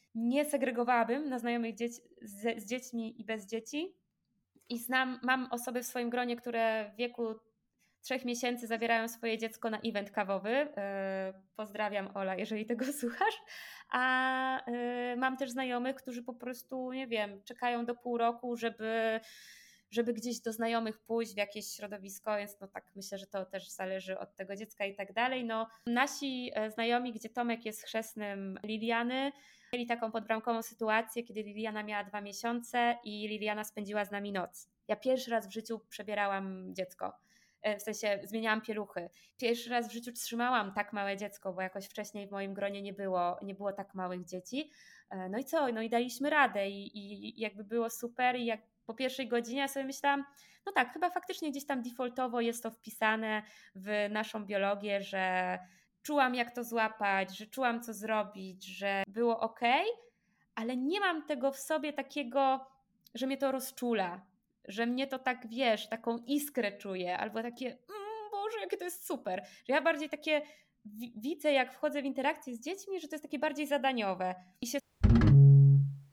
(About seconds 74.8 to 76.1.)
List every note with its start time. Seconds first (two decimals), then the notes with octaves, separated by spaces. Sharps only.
75.04 G#2
75.09 A#2
75.15 F#3
75.21 G#2
75.27 C#3